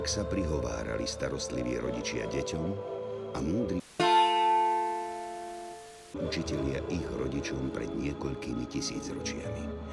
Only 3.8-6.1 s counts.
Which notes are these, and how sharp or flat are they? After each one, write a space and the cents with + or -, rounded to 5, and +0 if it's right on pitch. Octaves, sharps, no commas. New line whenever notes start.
A3 +0 F4 +0